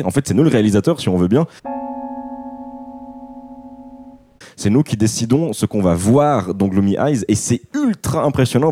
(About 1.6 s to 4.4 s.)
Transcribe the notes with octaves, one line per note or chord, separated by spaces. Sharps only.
B3 C4 C#5 F5 G#5 A5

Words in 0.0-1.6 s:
En fait, c'est nous le réalisateur, si on veut bien.